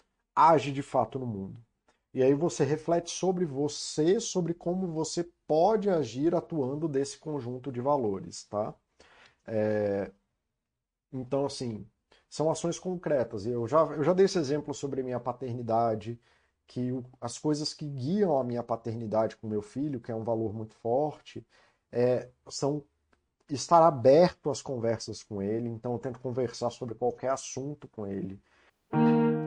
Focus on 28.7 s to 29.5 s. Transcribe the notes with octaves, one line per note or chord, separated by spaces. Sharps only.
D#3 A#3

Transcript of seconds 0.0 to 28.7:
age de fato no mundo. E aí você reflete sobre você, sobre como você pode agir atuando desse conjunto de valores, tá? É... Então, assim, são ações concretas. Eu já, eu já dei esse exemplo sobre minha paternidade, que as coisas que guiam a minha paternidade com meu filho, que é um valor muito forte, é, são estar aberto às conversas com ele. Então eu tento conversar sobre qualquer assunto com ele.